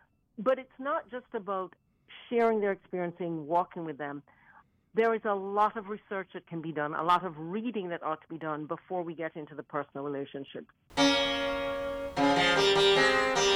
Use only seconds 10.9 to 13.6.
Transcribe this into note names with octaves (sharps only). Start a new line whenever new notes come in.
A#3 C#4
C#3 F3
F3 G#3
G3 A#3
G3 A#3
G#3 C4
G3 A#3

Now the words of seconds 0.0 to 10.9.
But it's not just about sharing their experiencing, walking with them there is a lot of research that can be done, a lot of reading that ought to be done before we get into the personal relationship.